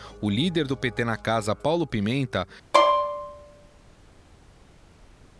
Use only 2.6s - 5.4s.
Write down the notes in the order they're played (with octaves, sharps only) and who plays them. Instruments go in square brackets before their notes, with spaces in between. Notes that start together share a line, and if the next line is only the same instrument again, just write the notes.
[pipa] D5 C6